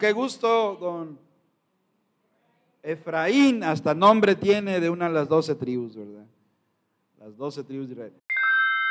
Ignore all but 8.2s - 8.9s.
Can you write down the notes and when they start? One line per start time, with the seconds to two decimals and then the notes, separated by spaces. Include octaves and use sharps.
8.30 C7
8.37 G6
8.43 E6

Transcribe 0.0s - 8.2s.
Qué gusto, don Efraín, hasta nombre tiene de una de las doce tribus, ¿verdad? Las doce tribus de Israel.